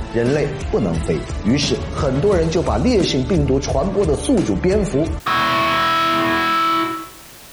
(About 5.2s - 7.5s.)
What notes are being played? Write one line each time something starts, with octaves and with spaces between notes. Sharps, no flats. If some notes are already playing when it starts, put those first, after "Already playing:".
E4 F#4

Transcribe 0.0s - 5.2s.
人类不能飞，于是很多人就把烈性病毒传播的宿主蝙蝠